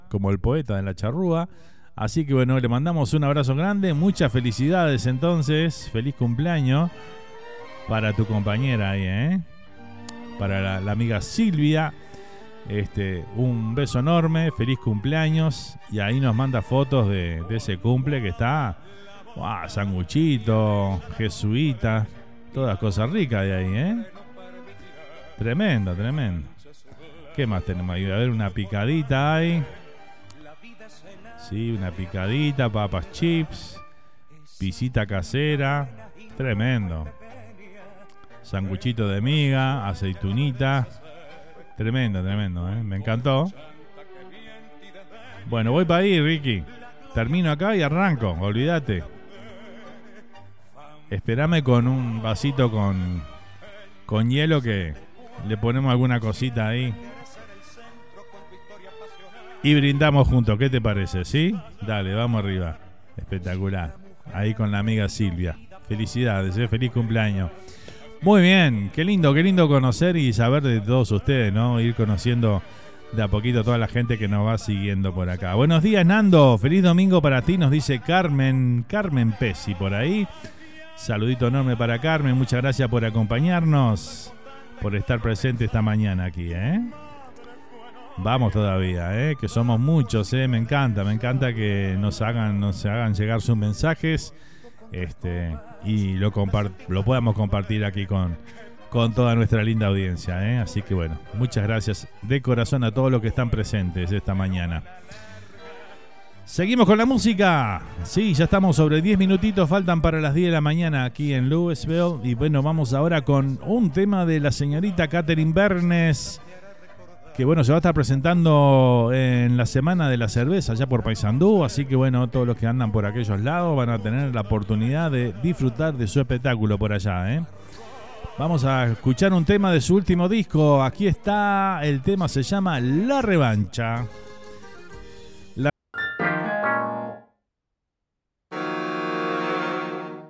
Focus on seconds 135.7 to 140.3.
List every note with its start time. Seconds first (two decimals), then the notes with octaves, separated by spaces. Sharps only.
135.94 F6 A6
136.19 D#3 F3 F4 G4 A#5 B6
136.44 G#3 G#6
136.63 G2 A#2 C#4
138.52 D#3 F3 F#3 A#3